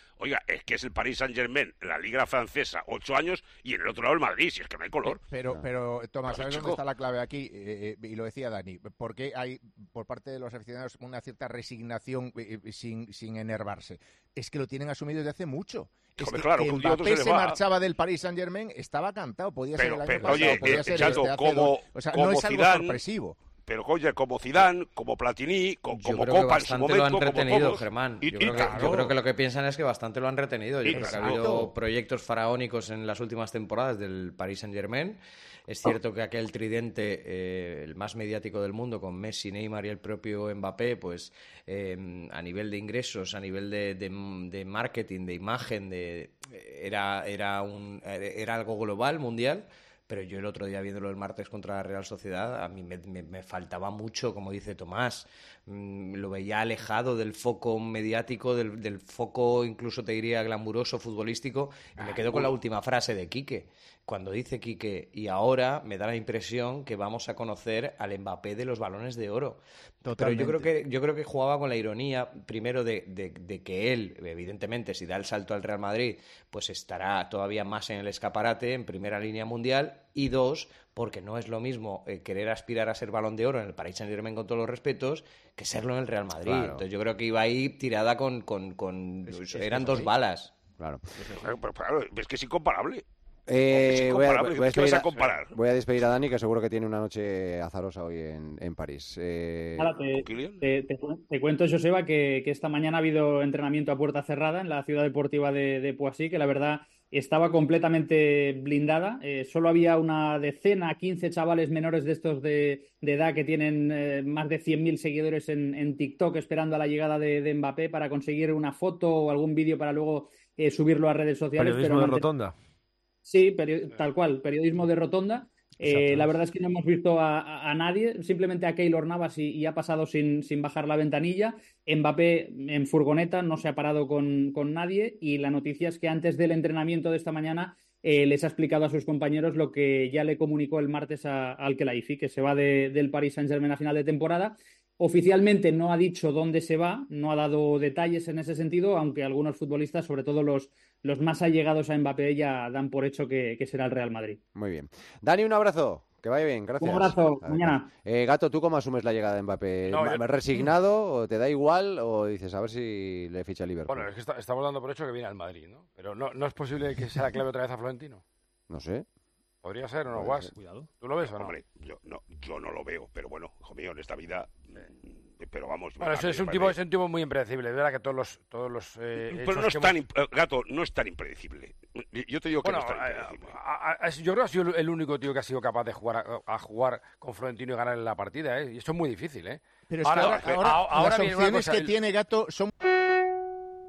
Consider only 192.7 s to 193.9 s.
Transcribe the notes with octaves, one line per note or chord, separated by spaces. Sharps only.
F#4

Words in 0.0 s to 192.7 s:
Oiga, es que es el Paris Saint Germain, la Liga Francesa, ocho años y en el otro lado el Madrid, si es que no hay color. Pero, pero Tomás, ¿sabes chico. dónde está la clave aquí? Eh, eh, y lo decía Dani, porque hay por parte de los aficionados una cierta resignación eh, eh, sin, sin enervarse. Es que lo tienen asumido desde hace mucho. Es Claro, que que un día a otro Mbappé se marchaba del Paris Saint Germain, estaba cantado, podía ser el año pero, pasado, oye, podía eh, ser Chato, este, hace como- dos. O sea, no es algo Zidane, sorpresivo. Pero oye, como Zidane, como Platini, co- Yo como que en su bastante lo han como retenido, todos. Germán. Yo y creo, que, claro. yo creo que lo que piensan es que bastante lo han retenido. Yo Y creo que ha habido proyectos faraónicos en las últimas temporadas del Paris Saint-Germain. Es cierto que aquel tridente, eh, el más mediático del mundo, con Messi, Neymar y el propio Mbappé, pues eh, a nivel de ingresos, a nivel de, de- de marketing, de imagen, de era, era, un, era algo global, mundial. Pero yo el otro día viéndolo el martes contra la Real Sociedad, a mí me, me- me faltaba mucho, como dice Tomás. Mm, lo veía alejado del foco mediático, del, del foco incluso te diría glamuroso futbolístico. Y me quedo con la última frase de Quique. Cuando dice Quique, y ahora me da la impresión que vamos a conocer al Mbappé de los balones de oro. Pero yo creo que yo creo que jugaba con la ironía, primero, de, de- de que él, evidentemente, si da el salto al Real Madrid, pues estará todavía más en el escaparate, en primera línea mundial, y dos, porque no es lo mismo eh, querer aspirar a ser balón de oro en el Paris Saint Germain con todos los respetos que serlo en el Real Madrid. Claro. Entonces yo creo que iba ahí tirada con... con, con- eran dos balas. Claro. Claro, pero claro, es que es incomparable. Eh, voy, a, voy a ¿qué vas despedir a a, comparar? voy a despedir a Dani, que seguro que tiene una noche azarosa hoy en, en París. Eh, te, te- te te cuento, Joseba, que, que esta mañana ha habido entrenamiento a puerta cerrada en la ciudad deportiva de, de Poissy, que la verdad estaba completamente blindada. Eh, solo había una decena, 15 chavales menores de estos de, de edad que tienen eh, más de 100.000 seguidores en, en TikTok esperando a la llegada de, de Mbappé para conseguir una foto o algún vídeo para luego eh, subirlo a redes sociales. Periodismo pero de rotonda. Sí, perio- tal cual, periodismo de rotonda. Eh, la verdad es que no hemos visto a, a- a nadie, simplemente a Keylor Navas y, y ha pasado sin, sin bajar la ventanilla. Mbappé en furgoneta no se ha parado con, con nadie y la noticia es que antes del entrenamiento de esta mañana eh, les ha explicado a sus compañeros lo que ya le comunicó el martes al Kelaifi, que se va de- del Paris Saint-Germain a final de temporada. Oficialmente no ha dicho dónde se va, no ha dado detalles en ese sentido, aunque algunos futbolistas, sobre todo los, los más allegados a Mbappé, ya dan por hecho que, que será el Real Madrid. Muy bien. Dani, un abrazo. Que vaya bien, gracias. Un abrazo, mañana. Eh, Gato, ¿tú cómo asumes la llegada de Mbappé? No, ¿Ma- yo- ¿Me resignado o te da igual o dices a ver si le ficha el Liverpool? Bueno, es que está- estamos dando por hecho que viene al Madrid, ¿no? Pero no, no es posible que sea la clave otra vez a Florentino. No sé. Podría ser o no, Guas. Cuidado. ¿Tú lo ves o no? Hombre, yo no, yo no lo veo, pero bueno, hijo mío, en esta vida. mm, Pero vamos. Bueno, eso es un tipo, es un tipo muy impredecible. Es verdad que todos los, todos los eh, Pero no es que tan. hemos- eh, Gato, no es tan impredecible. Yo te digo que Bueno, no es tan eh, impredecible. a- a- yo creo que ha sido el único tío que ha sido capaz de jugar a, a jugar con Florentino y ganar la partida, ¿eh? Y eso es muy difícil, ¿eh? Pero es que ahora, eh, ahora ahora las opciones cosa, que el- tiene Gato son